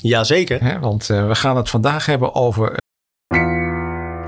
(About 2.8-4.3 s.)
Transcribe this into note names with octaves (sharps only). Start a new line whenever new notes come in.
E2 F4 B6 C#7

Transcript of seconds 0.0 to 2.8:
Jazeker. want uh, we gaan het vandaag hebben over